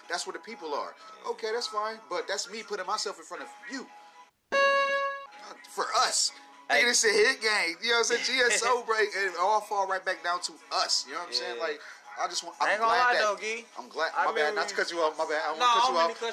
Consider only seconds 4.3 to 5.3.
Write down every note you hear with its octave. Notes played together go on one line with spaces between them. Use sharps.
C#5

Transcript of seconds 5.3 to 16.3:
For us. Nigga, this shit hit gang. You know what I'm saying? GSO break. and It all fall right back down to us. You know what I'm saying? Like, I just want. I'm I ain't gonna glad lie that, though, Gee. I'm glad. I My bad. remember Not to cut you off. My bad. I don't No, want to cut you off.